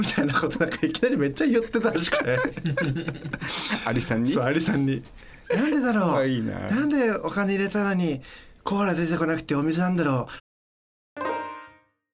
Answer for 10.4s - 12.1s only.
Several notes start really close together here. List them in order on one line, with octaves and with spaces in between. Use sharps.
D4 C5 D#4 A#4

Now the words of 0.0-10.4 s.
みたいなことなんかいきなりめっちゃ言ってたらしくて。アリさんに？そうアリさんに「なんでだろう？いな。んでお金入れたのにコーラ出てこなくてお水なんだろう？